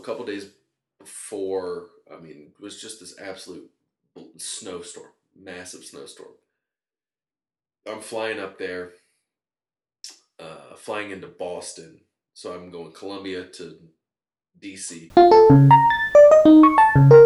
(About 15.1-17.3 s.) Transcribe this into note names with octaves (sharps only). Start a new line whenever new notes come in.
F4
A4
C#3
A#5
A6
D5
D#5
D#4
C#6
A5
C#3
A#4